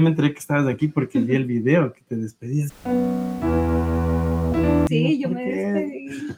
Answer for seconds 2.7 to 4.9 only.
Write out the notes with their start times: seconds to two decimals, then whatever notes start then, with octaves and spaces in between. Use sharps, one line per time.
2.85 F#2 B3
3.42 E2 E3 E4
4.54 E2 E4
4.64 D4